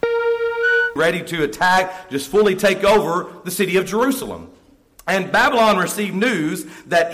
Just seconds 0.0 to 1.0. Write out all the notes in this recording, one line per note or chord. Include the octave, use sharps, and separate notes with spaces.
A#4
F#6